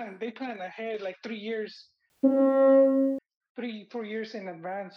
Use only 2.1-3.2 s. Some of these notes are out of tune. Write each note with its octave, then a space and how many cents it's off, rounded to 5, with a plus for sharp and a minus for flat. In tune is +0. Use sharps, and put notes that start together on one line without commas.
C#4 -45